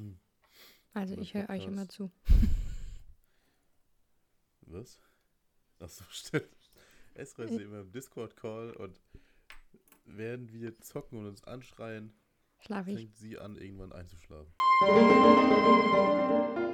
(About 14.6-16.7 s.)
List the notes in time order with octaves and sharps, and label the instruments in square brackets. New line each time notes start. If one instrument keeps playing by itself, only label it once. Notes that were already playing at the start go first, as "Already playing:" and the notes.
Already playing: [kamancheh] C6
[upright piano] G3
G#3
[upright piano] G3 A#3 [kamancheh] C6
[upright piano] G#3 C4
A#3 D4
C4 D#4
[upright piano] G#3 C4 [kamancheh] C6
[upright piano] G3 A#3
G#3
G3
D4
C4
A#3 D4
F4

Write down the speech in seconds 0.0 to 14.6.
Also ich höre euch immer zu. Was? Achso, stimmt. Esra ist immer im Discord-Call und während wir zocken und uns anschreien, Schlaf ich. fängt sie an, irgendwann einzuschlafen.